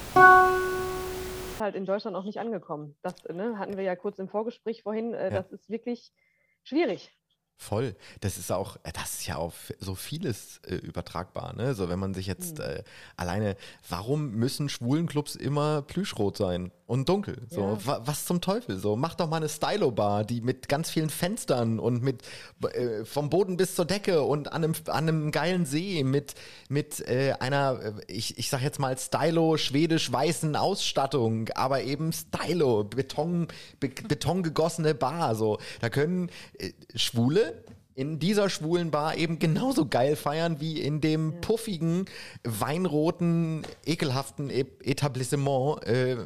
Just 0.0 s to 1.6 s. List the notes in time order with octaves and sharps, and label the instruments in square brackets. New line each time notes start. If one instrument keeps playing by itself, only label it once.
[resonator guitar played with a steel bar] F#4